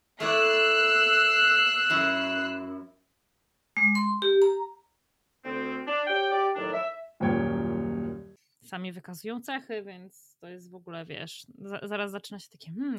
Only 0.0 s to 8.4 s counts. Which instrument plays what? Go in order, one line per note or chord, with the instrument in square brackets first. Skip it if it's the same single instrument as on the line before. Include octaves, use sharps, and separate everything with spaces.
[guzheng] A3 E4 D5 [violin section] E6 F#6 C7
[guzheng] F#2 E4 A#4
[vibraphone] G#3
C6
G4
A#5
[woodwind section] D2 C4
D4
G4 C#5 G5
G4 D5
A2 D#3 F#3 D4
E5
[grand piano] D#1 F#2 A#2 C#5 G5 G#6